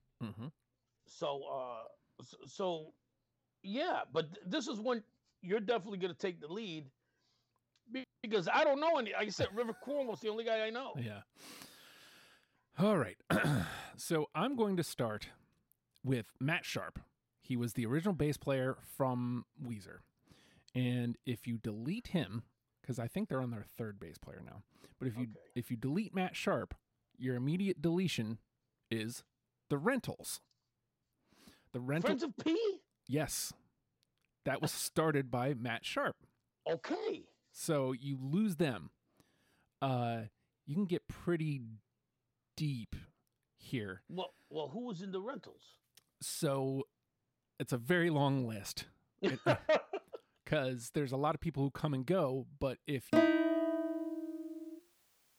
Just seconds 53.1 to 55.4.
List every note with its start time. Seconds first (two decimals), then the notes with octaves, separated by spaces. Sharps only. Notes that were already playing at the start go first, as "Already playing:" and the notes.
53.13 D#4 E4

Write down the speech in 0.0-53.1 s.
Mm-hmm. so uh so, so yeah but th- this is when you're definitely going to take the lead because i don't know any like i said river cuomo's the only guy i know Yeah. All right. so I'm going to start with Matt Sharp. He was the original bass player from Weezer. And if you delete him, because I think they're on their third bass player now, but if you Okay. if you delete Matt Sharp, your immediate deletion is the rentals. The rental friends of p yes. That was started by Matt Sharp. okay So you lose them. Uh you can get pretty deep here. well well who was in the rentals So it's a very long list because there's a lot of people who come and go. But if